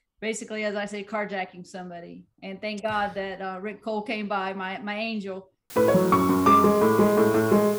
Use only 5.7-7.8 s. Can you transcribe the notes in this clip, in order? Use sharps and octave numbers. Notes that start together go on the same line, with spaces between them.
A2 B4
C#5
F#3
F#2 C#6
F#2
G#3 D6
G#3
A2
G#3
A2
A2
G#3